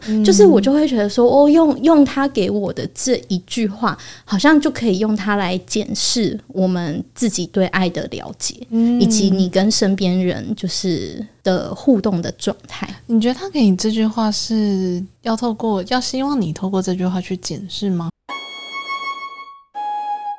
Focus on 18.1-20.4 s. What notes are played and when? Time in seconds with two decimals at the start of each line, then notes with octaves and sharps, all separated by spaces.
18.29 C#6
19.75 G#5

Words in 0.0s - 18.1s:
嗯、就是我就会觉得说，哦，用用他给我的这一句话，好像就可以用它来检视我们自己对爱的了解，嗯、以及你跟身边人就是的互动的状态。你觉得他给你这句话是要透过，要希望你透过这句话去检视吗？